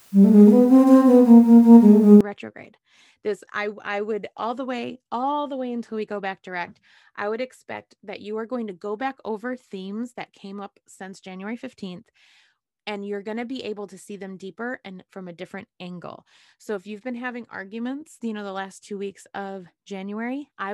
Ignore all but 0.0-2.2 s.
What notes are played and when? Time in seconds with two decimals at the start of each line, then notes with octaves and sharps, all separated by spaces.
0.13 G3
0.24 A3
0.32 G#3
0.46 A#3
0.51 B3
0.69 C4
0.88 C4
1.07 B3
1.25 A#3
1.45 A#3
1.63 A#3
1.82 G#3
1.92 A3
2.01 G#3